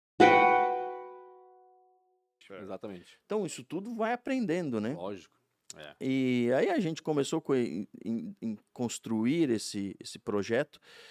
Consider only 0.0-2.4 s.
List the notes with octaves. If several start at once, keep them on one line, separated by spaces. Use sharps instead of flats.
F#4 B4 F#5 G5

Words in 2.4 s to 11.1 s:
frente, Exatamente. Então isso tudo vai aprendendo, né? Lógico. É. E aí a gente começou com- em, em- em construir esse, esse projeto.